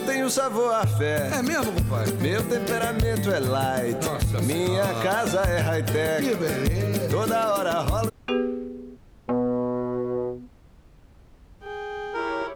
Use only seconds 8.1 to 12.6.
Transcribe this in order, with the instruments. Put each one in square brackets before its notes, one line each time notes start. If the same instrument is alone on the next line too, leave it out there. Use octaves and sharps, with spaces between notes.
[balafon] B3 G4 G#4 B4
[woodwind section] B2 [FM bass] B3
[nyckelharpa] G#4 G5
[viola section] E4 G4 C#5 [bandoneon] A#4